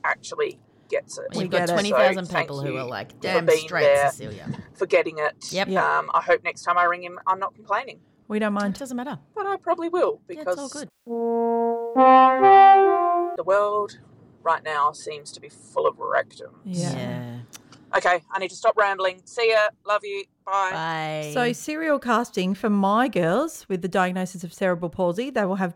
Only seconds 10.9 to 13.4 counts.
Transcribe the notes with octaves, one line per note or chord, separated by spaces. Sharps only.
A#3
C4
G4
F4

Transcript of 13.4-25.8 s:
the world right now seems to be full of rectums. Yeah. Okay, I need to stop rambling. See ya. Love you. Bye. Bye. So serial casting for my girls with the diagnosis of cerebral palsy, they will have